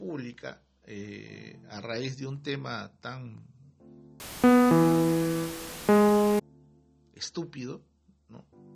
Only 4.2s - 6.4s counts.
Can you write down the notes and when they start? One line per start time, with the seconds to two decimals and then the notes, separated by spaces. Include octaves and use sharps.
4.44 B3
4.71 E3
5.89 G#3